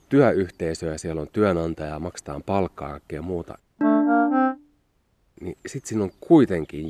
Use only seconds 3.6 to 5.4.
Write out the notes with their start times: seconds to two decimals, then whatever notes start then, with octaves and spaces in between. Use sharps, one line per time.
3.81 A3 D4
4.05 A#3
4.30 C4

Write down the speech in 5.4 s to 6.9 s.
niin sitten siinä on kuitenkin